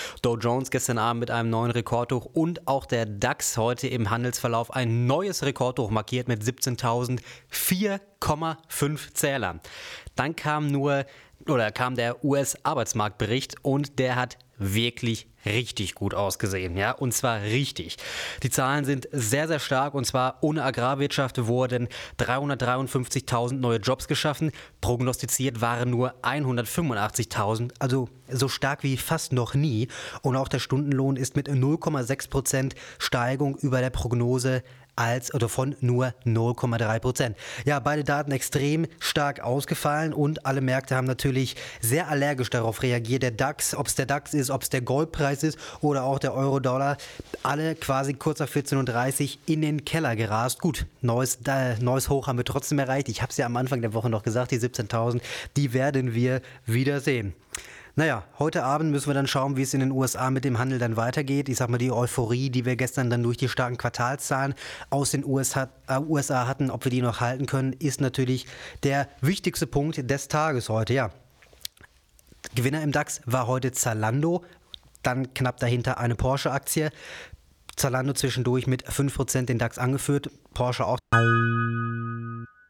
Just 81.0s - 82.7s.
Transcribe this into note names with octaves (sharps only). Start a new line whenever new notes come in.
A#2 D#6 F#6 G#6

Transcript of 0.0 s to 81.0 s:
Dow Jones gestern Abend mit einem neuen Rekordhoch und auch der DAX heute im Handelsverlauf ein neues Rekordhoch markiert mit 17.004,5 Zählern. Dann kam nur oder kam der US-Arbeitsmarktbericht und der hat wirklich richtig gut ausgesehen, ja, und zwar richtig. Die Zahlen sind sehr, sehr stark und zwar ohne Agrarwirtschaft wurden 353.000 neue Jobs geschaffen, prognostiziert waren nur 185.000, also so stark wie fast noch nie. Und auch der Stundenlohn ist mit 0,6 Prozent Steigung über der Prognose als oder von nur 0,3 Prozent. Ja, beide Daten extrem stark ausgefallen und alle Märkte haben natürlich sehr allergisch darauf reagiert. Der DAX, ob es der DAX ist, ob es der Goldpreis ist oder auch der Euro-Dollar, alle quasi kurz nach 14.30 Uhr in den Keller gerast. Gut, neues, äh, neues Hoch haben wir trotzdem erreicht. Ich habe es ja am Anfang der Woche noch gesagt, die 17.000, die werden wir wieder sehen. Naja, heute Abend müssen wir dann schauen, wie es in den USA mit dem Handel dann weitergeht. Ich sag mal, die Euphorie, die wir gestern dann durch die starken Quartalszahlen aus den USA, äh, USA hatten, ob wir die noch halten können, ist natürlich der wichtigste Punkt des Tages heute. Ja, Gewinner im DAX war heute Zalando, dann knapp dahinter eine Porsche-Aktie. Zalando zwischendurch mit 5% den DAX angeführt, Porsche auch